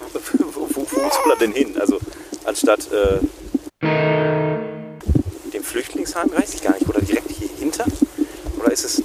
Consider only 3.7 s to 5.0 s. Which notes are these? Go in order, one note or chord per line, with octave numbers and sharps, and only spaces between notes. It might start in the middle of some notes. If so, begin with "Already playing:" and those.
D#3 A3 D#4